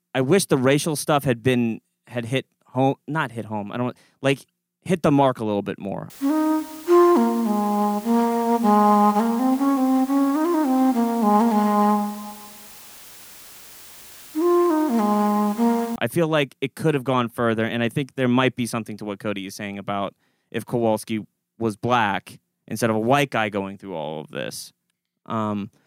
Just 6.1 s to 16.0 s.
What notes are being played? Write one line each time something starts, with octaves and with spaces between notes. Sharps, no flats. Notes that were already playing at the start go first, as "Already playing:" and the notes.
C#4
D#4
F4
A#3
G#3
A#3
G#3
G#3
A#3
C4
C#4
C4
C#4
D#4
F4
D#4
C4
A#3
G#3
A#3
G#3
D#4
F4
D#4
A#3
G#3
A#3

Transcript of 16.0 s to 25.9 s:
I feel like it could have gone further, and I think there might be something to what Cody is saying about if Kowalski was black instead of a white guy going through all of this. Um,